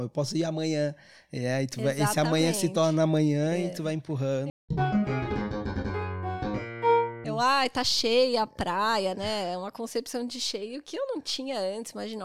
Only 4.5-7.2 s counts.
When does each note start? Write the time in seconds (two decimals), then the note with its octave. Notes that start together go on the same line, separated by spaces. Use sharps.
4.70 D#3
4.77 C#3 F#4
4.92 G#3
5.06 C3 G#4
5.22 A#2
5.30 F#2
5.35 G#2
5.51 G#2
5.65 F#2
5.76 F2
5.85 F#2
5.94 G#4
6.24 F#4
6.42 G#2
6.54 A#2
6.83 A#4